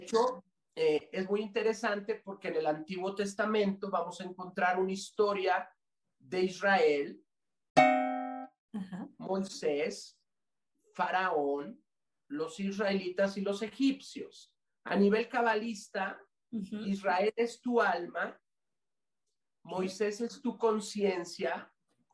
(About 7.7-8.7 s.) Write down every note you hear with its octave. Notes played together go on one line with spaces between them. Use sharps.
C4 D#5 F#5